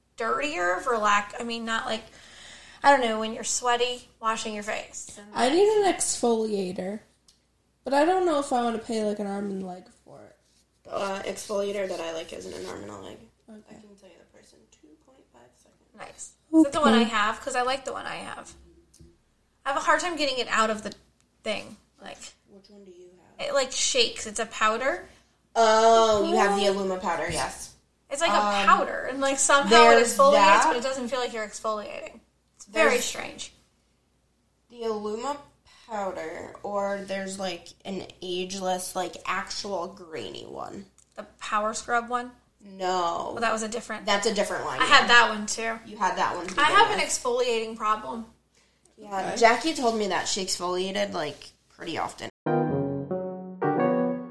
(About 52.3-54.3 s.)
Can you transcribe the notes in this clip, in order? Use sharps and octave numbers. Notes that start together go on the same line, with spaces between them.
D#3 B3 F4 A#4 G5
F#2 C#3
F#3
D3 F#4 G4 A#4
F3 B3 C#5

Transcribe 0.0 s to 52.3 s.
dirtier for lack. I mean, not like I don't know when you're sweaty, washing your face. I need an exfoliator, but I don't know if I want to pay like an arm and leg for it. The uh, exfoliator that I like isn't an arm and a leg. Okay. I can tell you the price in two point five seconds. nice. Is that the one I have? Because I like the one I have. I have a hard time getting it out of the thing. Like Which one do you have? it like shakes. It's a powder. Oh, you have the Iluma powder. Yes. It's like a powder, and like somehow it there's exfoliates, that. but it doesn't feel like you're exfoliating. It's very There's- strange. The Iluma powder, or there's like an ageless, like actual grainy one. The power scrub one. No, Well, that was a different. that's a different line. I had that one too. You had that one. to I begin have an exfoliating problem. Yeah, Jackie told me that she exfoliated like pretty often.